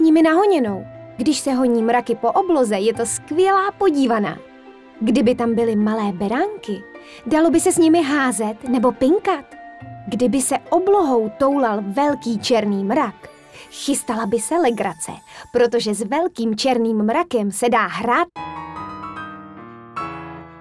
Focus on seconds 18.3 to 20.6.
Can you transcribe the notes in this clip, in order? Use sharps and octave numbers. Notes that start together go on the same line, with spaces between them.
E2 D#3 G#5 B5
A#5 C#6
G2 D#3 B5 D#6
B5 D#6
C#6 E6
G2 D#3 D#6 G6
A#2
E2 C#3 E3 C#6 E6
E3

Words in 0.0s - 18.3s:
nimi nahoněnou. Když se honí mraky po obloze, je to skvělá podívaná. Kdyby tam byly malé beránky, dalo by se s nimi házet nebo pinkat. Kdyby se oblohou toulal velký černý mrak, chystala by se legrace, protože s velkým černým mrakem se dá hrát